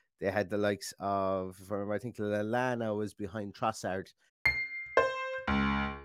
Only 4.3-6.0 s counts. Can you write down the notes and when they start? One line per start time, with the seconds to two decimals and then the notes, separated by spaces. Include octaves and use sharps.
4.46 C7
4.97 C5
5.47 C#2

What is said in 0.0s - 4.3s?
they had the likes of, I think Lallana was behind Trossard